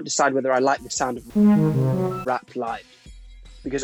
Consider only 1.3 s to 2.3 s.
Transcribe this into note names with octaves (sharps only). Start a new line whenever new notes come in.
G#3
D#3
C3
F#3
E6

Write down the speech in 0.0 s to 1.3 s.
decide whether I like the sound of